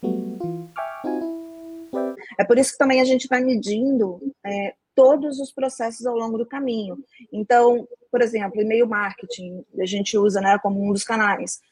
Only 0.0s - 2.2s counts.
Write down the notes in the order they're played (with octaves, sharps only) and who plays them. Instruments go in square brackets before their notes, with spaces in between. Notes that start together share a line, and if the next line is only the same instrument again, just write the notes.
[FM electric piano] F#3 G3 A3 B3 F#4
E3 F4
E5 G5 G#5 C#6 D6 F6
C4 D#4 F4 F#4 G#5
E4
C4 G4 B4 D5 E5 G5